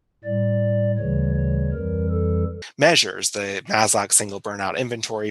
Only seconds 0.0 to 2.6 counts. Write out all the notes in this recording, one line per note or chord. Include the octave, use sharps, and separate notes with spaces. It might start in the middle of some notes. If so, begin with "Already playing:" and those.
A2 G3 D5
D2 C#3 E3 G3 C#5
C#5
F2 E3 G3 A#4
A4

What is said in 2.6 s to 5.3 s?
measures, the Maslach single burnout inventory,